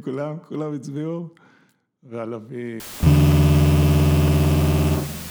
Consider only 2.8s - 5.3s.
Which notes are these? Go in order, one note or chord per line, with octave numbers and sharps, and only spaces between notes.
E2 D3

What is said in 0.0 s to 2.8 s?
כולם, כולם הצביעו. והלוי...